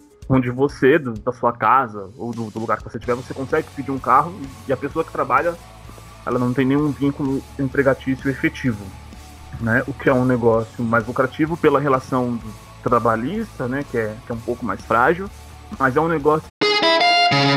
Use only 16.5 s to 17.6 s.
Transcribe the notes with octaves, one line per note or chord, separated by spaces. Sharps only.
G#4
E4
F5
C#3